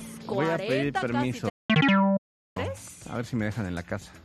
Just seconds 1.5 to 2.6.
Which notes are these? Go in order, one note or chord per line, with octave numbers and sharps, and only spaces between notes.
A3
D#3
C#4
G3